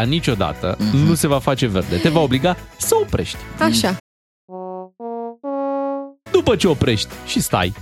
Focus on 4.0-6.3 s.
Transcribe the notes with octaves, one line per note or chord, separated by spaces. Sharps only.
F#3
A#3
C#4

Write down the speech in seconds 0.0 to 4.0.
niciodată Mhm. nu se va face verde. Te va obliga să oprești. Așa.